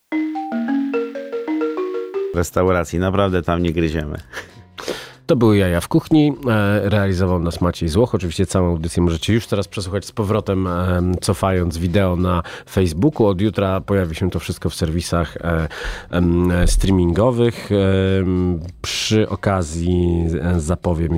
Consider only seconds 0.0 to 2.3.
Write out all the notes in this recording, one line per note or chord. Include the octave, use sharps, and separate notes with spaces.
D#4
G5
A#3
C#4
A#4
C#5
A#4
D#4
A#4
F#4
A#4
G4